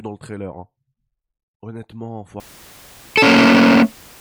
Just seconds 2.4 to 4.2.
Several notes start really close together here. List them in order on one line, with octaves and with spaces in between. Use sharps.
A4 C#4 A#3 A3